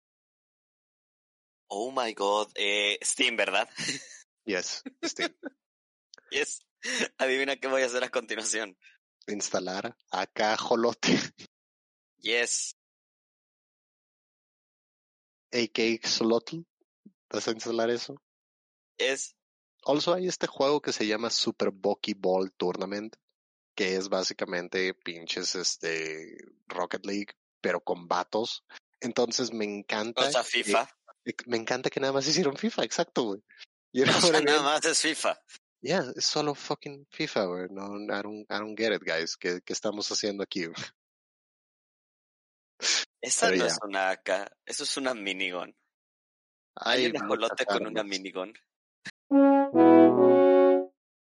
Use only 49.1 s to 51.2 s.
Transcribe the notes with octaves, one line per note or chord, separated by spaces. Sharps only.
C#4
B2 G#3 B3 E4
C#4 F#4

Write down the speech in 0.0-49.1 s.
Oh my god, eh, Steam, ¿verdad? Yes, Steam. yes. Adivina qué voy a hacer a continuación. Instalar AK ajolote. Yes. AK Slotl. ¿Vas a instalar eso? Es. Also hay este juego que se llama Super Bucky Ball Tournament, que es básicamente pinches este Rocket League, pero con vatos. Entonces me encanta. O sea, FIFA. me encanta que nada más hicieron FIFA, exacto, güey. nada más es FIFA. Yeah, es solo fucking FIFA, güey. No, I don't, I don't get it, guys. ¿Qué, qué estamos haciendo aquí? Esa no es una AK, eso es una minigun. Hay, un ajolote con una minigun.